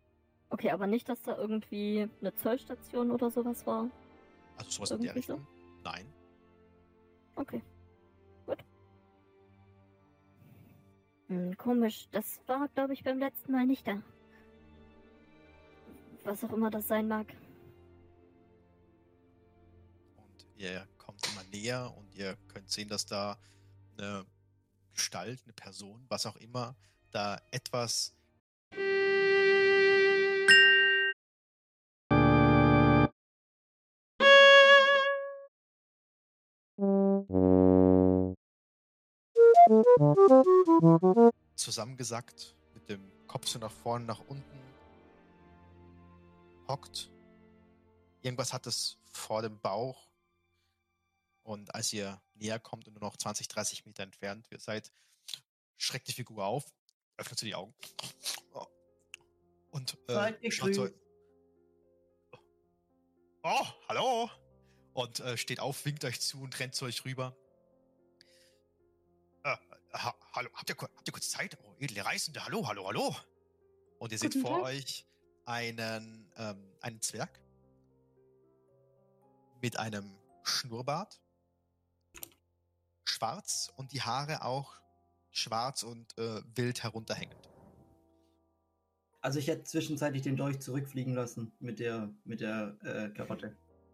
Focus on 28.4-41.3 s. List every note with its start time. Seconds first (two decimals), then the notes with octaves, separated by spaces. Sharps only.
28.77 G4
30.48 G6 A#6 F7
32.11 D2 A#2 D4 G#4 G5 D6
34.22 C#5
36.79 G3
37.32 F#2
39.37 A#4
39.55 F5
39.69 A3
39.85 B4
39.99 D3
40.16 G4
40.29 C4
40.45 F#4
40.66 E4
40.81 E3
41.02 F#3
41.15 A#3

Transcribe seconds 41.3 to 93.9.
zusammengesackt mit dem Kopf so nach vorne, nach unten hockt. Irgendwas hat es vor dem Bauch. Und als ihr näher kommt und nur noch 20, 30 Meter entfernt ihr seid, schreckt die Figur auf, öffnet sie die Augen. Und äh, schaut so. Oh, hallo! Und äh, steht auf, winkt euch zu und rennt zu euch rüber. Äh, ha hallo, habt ihr, habt ihr kurz Zeit? Oh, edle Reisende, hallo, hallo, hallo! Und ihr seht Guten vor Tag. euch einen, ähm, einen Zwerg mit einem Schnurrbart, schwarz und die Haare auch schwarz und äh, wild herunterhängend. Also ich hätte zwischenzeitlich den Dolch zurückfliegen lassen mit der mit der äh, Karotte.